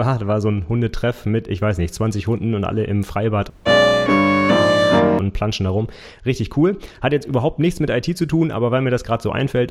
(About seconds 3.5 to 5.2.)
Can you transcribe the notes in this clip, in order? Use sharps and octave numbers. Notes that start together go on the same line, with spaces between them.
B1 B2 G#3 C#4 D5
G2 D3 G3 C#5
A#1 G#2 F3 D5
F#2 D#3 G3 A#3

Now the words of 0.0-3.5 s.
war. Da war so ein Hundetreff mit, ich weiß nicht, 20 Hunden und alle im Freibad